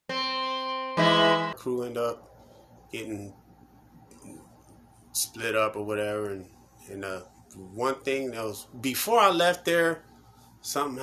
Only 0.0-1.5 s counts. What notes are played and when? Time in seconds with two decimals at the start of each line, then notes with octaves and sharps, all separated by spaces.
0.09 C4
0.97 E3 G#3 E4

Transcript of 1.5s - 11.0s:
crew end up getting split up or whatever, and and uh, one thing that was before I left there, something